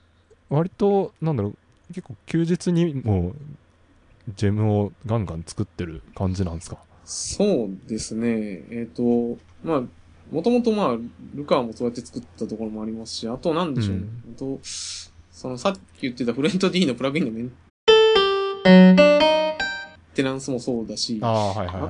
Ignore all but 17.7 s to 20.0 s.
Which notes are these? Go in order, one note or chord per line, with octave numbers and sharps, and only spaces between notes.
A4
G4
F#3
D4
D#4
G5